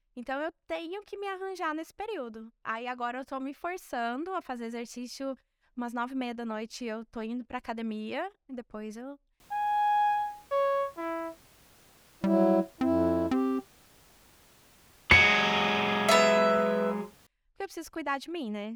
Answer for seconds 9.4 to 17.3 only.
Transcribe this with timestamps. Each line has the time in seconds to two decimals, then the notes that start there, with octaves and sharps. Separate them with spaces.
9.52 G#5
10.51 C#5
10.97 E4
12.24 F#3 G3 E4
12.81 F2 C4 E4
13.31 C4 G4
15.11 F#3 G#3 C#7
16.09 B3 E5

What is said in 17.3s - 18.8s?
Porque eu preciso cuidar de mim, né?